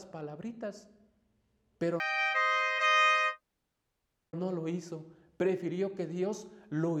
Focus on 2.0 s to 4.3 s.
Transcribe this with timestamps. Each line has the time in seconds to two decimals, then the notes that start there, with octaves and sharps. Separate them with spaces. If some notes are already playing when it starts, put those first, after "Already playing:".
Already playing: D#5 G5
2.33 C5 D#5
2.79 C5 D#5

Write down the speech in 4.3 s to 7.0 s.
no lo hizo. Prefirió que Dios lo